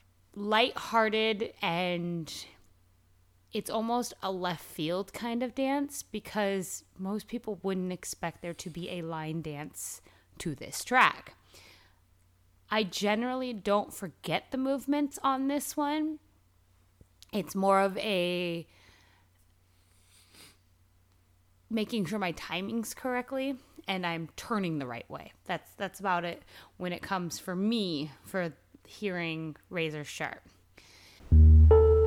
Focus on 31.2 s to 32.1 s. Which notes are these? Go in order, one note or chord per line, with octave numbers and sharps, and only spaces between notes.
D#2
A4